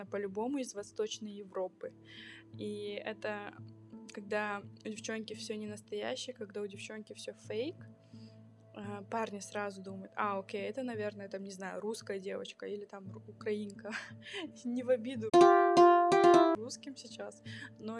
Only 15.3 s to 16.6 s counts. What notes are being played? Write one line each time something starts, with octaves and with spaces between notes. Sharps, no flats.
F4
G4
F4
G4
F4
E4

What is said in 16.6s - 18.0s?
русским сейчас, но